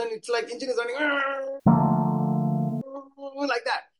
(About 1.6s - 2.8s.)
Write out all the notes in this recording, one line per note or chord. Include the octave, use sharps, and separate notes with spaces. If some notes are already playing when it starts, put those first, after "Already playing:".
D3 F3 A3 A#3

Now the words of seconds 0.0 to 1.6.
it's like engine is running